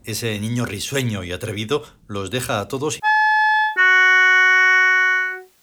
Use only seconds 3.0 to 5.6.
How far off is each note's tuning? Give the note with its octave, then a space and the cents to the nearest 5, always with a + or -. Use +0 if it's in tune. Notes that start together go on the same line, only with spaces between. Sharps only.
A5 -40
F#4 +5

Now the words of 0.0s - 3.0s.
ese niño risueño y atrevido, los deja a todos